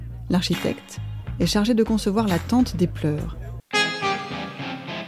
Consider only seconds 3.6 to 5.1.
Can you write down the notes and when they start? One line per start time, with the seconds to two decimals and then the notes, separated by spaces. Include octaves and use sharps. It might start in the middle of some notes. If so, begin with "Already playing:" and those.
3.73 E3 G#3 C4 G#4
4.02 C#3 G3 A#3 G4
4.31 E2 C#3 G3
4.59 C#3 F3 C4
4.88 F3 G#3 E4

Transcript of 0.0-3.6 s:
l'architecte, est chargé de concevoir la tente des pleurs,